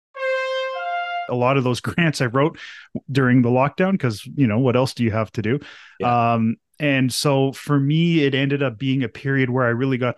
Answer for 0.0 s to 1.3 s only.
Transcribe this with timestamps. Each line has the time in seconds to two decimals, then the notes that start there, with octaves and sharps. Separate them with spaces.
0.17 C5
0.76 F5